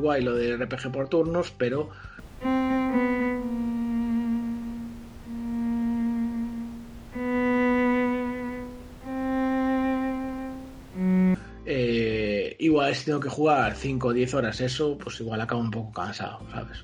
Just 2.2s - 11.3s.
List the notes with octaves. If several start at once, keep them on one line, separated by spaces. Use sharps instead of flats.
C4
B3
A#3
A#3
B3
C4
F#3